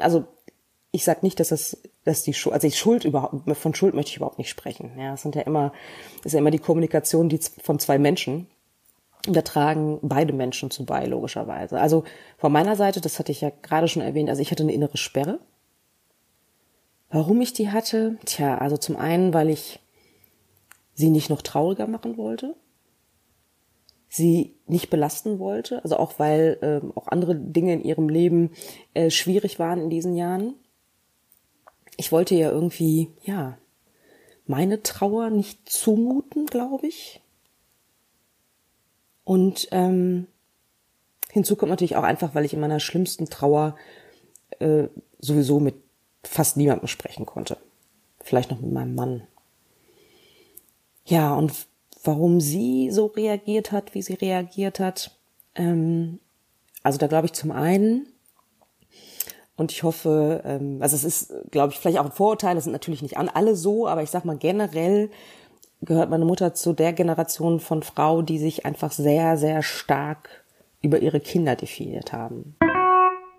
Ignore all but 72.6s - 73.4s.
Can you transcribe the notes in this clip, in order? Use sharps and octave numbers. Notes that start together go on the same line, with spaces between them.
E4
C5
F#4